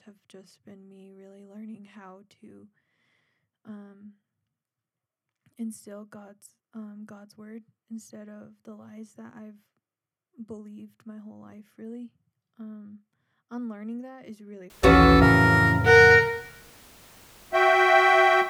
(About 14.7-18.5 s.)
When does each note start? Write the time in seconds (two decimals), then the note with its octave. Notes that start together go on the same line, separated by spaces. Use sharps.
14.83 A#1 D#2 E3 C#4 F#4 A4
15.21 F2 A2 C#3 A#4
15.86 A#4 F#5
17.53 F#4 E5 G5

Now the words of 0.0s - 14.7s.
have just been me really learning how to um, instill God's um, God's word instead of the lies that I've believed my whole life. Really, um, unlearning that is really